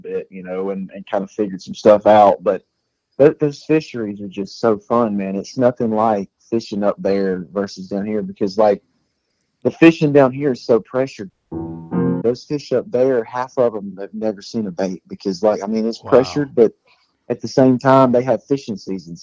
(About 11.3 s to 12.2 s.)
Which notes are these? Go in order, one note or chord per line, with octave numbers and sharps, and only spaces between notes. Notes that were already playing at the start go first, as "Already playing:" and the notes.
E2
C3 F3 A#3